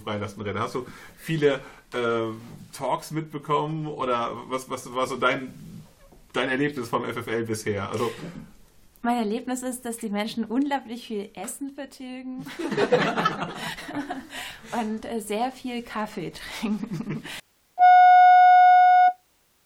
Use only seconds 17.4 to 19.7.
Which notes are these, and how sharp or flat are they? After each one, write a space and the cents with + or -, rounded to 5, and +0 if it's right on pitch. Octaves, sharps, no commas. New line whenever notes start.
F#5 -30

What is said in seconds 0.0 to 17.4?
Freilastenräder? Hast du viele äh, Talks mitbekommen oder was, was war so dein, dein Erlebnis vom FFL bisher? Also Mein Erlebnis ist, dass die Menschen unglaublich viel Essen vertilgen und äh, sehr viel Kaffee trinken.